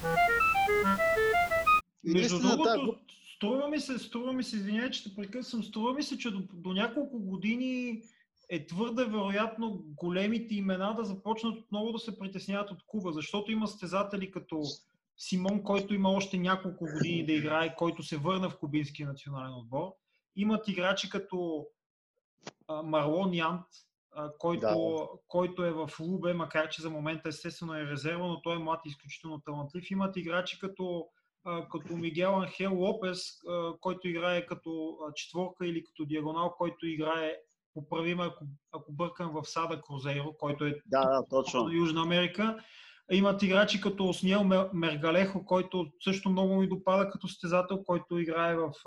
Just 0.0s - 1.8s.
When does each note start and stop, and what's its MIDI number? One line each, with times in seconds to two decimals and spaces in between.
0.04 0.15 52
0.17 0.26 77
0.28 0.37 70
0.40 0.52 88
0.55 0.64 79
0.68 0.79 68
0.84 0.93 55
0.99 1.13 76
1.16 1.33 69
1.33 1.44 77
1.51 1.61 76
1.66 1.77 87